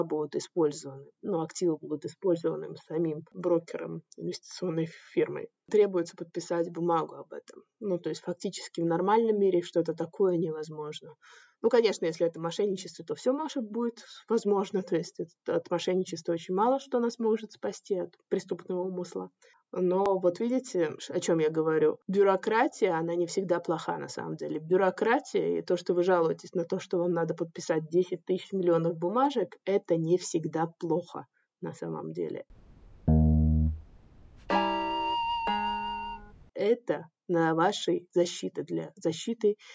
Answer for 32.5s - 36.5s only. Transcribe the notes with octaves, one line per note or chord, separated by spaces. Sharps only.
D#2
G3 E4 G#5 A#5
G#3